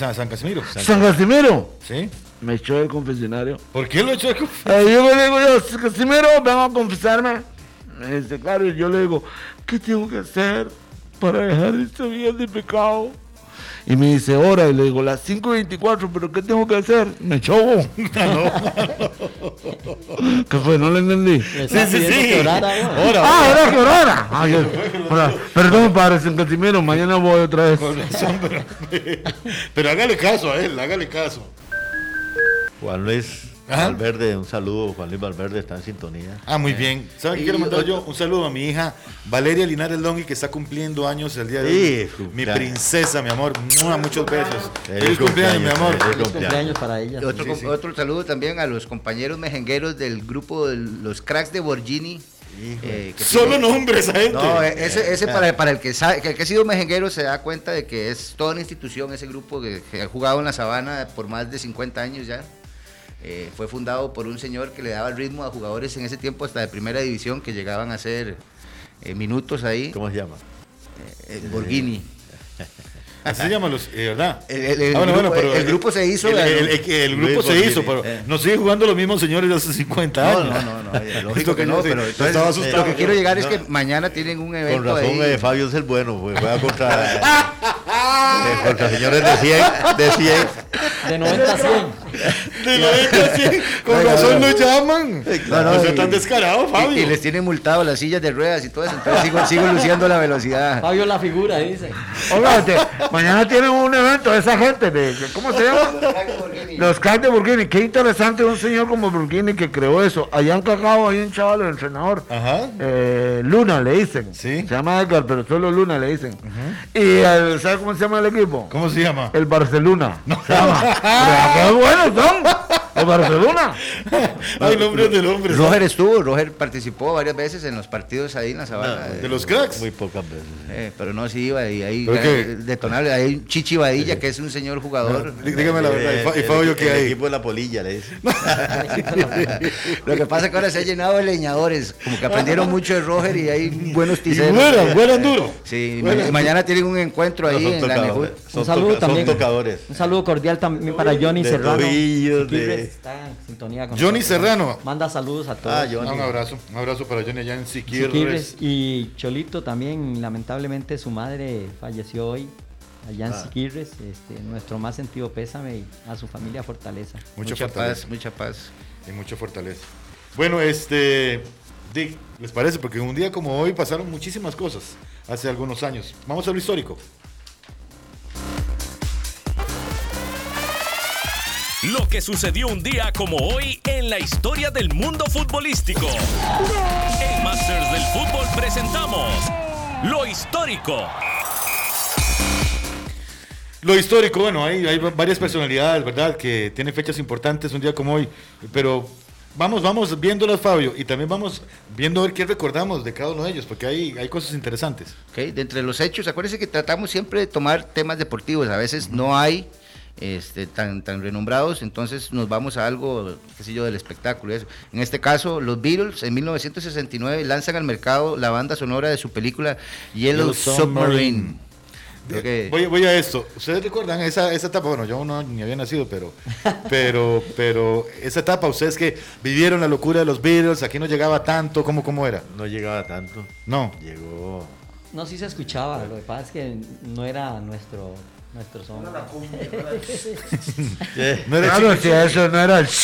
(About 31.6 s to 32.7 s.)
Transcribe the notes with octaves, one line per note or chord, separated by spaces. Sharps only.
D5 G6
D#4 G#6
D#4 G6
A#4 G#6
G6